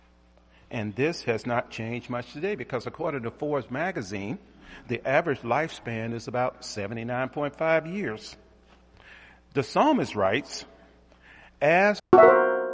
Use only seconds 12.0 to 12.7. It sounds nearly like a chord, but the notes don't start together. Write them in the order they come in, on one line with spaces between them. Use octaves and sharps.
F#4 E5 A#4 C5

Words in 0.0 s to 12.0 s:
And this has not changed much today because according to Forbes magazine, the average lifespan is about 79.5 years. The psalmist writes, as